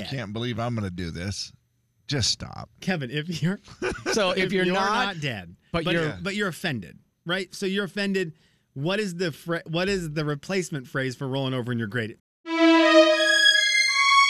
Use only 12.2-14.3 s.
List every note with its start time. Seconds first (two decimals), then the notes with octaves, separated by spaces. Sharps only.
12.44 E4
12.75 D#5
13.08 G#6
13.53 C7
13.86 C#6